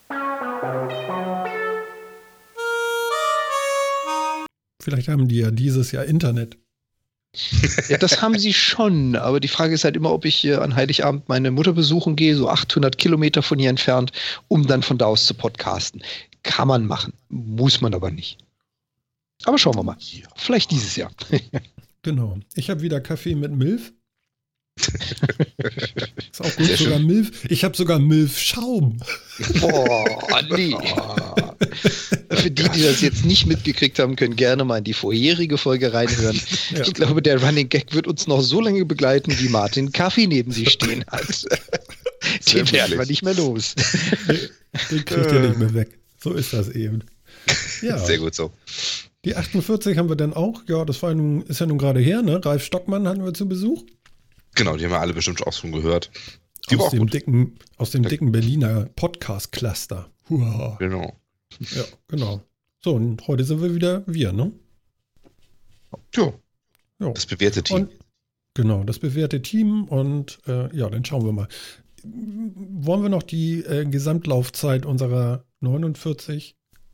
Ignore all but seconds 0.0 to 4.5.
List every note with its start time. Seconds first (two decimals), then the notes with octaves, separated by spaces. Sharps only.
0.10 C#4
0.41 B3
0.62 C3
0.89 D#5
1.09 F#3
1.45 A4
2.58 A#4
3.11 D5 D#5
3.49 C#5
4.05 D#4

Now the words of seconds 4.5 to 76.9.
Vielleicht haben die ja dieses Jahr Internet. Ja, das haben sie schon, aber die Frage ist halt immer, ob ich hier an Heiligabend meine Mutter besuchen gehe, so 800 Kilometer von hier entfernt, um dann von da aus zu podcasten. Kann man machen, muss man aber nicht. Aber schauen wir mal. Vielleicht dieses Jahr. genau. Ich habe wieder Kaffee mit Milf. ist auch gut, Sehr sogar schön. Milf. Ich habe sogar Milf-Schaum. Boah, nee. Für die, die das jetzt nicht mitgekriegt haben, können gerne mal in die vorherige Folge reinhören. Ja. Ich glaube, der Running Gag wird uns noch so lange begleiten, wie Martin Kaffee neben sich stehen hat. Den werden wir nicht mehr los. Den kriegt ihr nicht mehr weg. So ist das eben. Ja. Sehr gut so. Die 48 haben wir dann auch. Ja, das war nun, ist ja nun gerade her, ne? Ralf Stockmann hatten wir zu Besuch. Genau, die haben wir alle bestimmt auch schon gehört. Die aus, dem dicken, aus dem dicken Berliner Podcast-Cluster. Genau. Ja, genau. So, und heute sind wir wieder wir, ne? Ja. ja. Das bewährte Team. Und, genau, das bewährte Team. Und äh, ja, dann schauen wir mal. Wollen wir noch die äh, Gesamtlaufzeit unserer 49